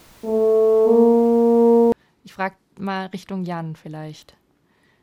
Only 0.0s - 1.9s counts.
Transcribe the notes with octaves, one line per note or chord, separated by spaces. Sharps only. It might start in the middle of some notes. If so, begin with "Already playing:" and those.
A3
A#3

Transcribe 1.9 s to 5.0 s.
Ich frage mal Richtung Jan vielleicht.